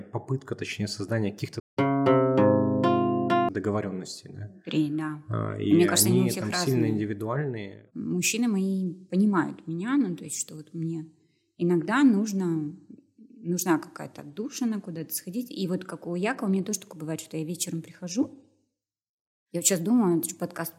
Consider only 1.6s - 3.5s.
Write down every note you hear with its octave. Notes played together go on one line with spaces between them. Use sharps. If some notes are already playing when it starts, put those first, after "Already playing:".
C#3
C3
G#2
F4
F4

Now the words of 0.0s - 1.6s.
попытка, точнее, создания каких-то